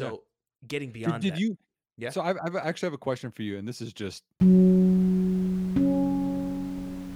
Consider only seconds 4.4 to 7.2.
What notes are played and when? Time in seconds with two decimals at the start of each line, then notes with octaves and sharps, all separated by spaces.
4.41 F#3
5.76 C#4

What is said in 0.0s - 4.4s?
so getting beyond did that you? Yeah. So I've, I actually have a question for you, and this is just